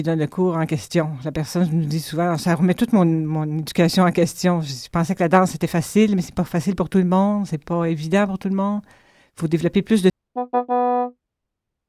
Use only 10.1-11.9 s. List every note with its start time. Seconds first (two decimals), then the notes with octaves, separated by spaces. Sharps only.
10.36 B3
10.54 B3
10.69 B3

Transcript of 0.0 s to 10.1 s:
donne le cours en question. La personne nous dit souvent, ça remet toute mon, mon éducation en question. Je pensais que la danse était facile, mais c'est pas facile pour tout le monde, c'est pas évident pour tout le monde. Il faut développer plus de